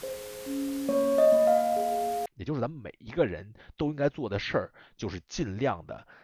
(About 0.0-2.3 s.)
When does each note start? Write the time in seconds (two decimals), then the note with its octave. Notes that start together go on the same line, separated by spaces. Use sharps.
0.02 G#4 C5
0.46 C#4
0.89 A#3 C#5
1.18 D#5
1.32 A#3
1.47 F5
1.76 G#4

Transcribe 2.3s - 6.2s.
也就是咱们每一个人都应该做的事儿，就是尽量的